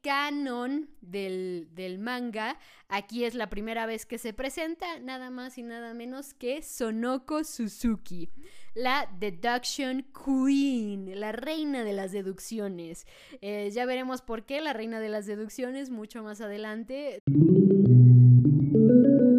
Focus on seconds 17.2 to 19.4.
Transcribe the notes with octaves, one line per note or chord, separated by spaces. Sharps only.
C#3
D3
E3
F#3
G3
G3
B2
D3
C#3
A3
B3
C#4
B3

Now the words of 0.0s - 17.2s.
canon del, del manga, aquí es la primera vez que se presenta, nada más y nada menos que Sonoko Suzuki, la Deduction Queen, la reina de las deducciones. Eh, ya veremos por qué la reina de las deducciones mucho más adelante.